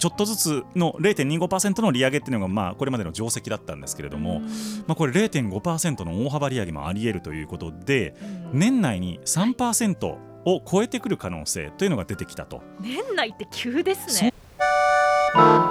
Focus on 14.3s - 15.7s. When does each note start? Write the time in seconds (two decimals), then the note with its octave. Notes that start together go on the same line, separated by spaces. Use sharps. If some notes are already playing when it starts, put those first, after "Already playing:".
14.60 D5 F#5
15.35 D#3 F3 A3 B5 E6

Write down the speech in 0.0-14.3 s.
ちょっとずつの0.25%の利上げっていうのが、まあ、これまでの定石だったんですけれども、うん。まあ、これ0.5%の大幅利上げもあり得るということで うん。年内に3% を超えてくる可能性というのが出てきたと、年内って急ですね。